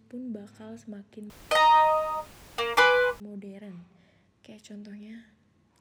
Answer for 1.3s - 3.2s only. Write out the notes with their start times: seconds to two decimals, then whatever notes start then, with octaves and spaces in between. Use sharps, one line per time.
1.51 D#5 A#5
2.58 A#3
2.77 B4 G#5 C6 D6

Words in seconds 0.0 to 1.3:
pun bakal semakin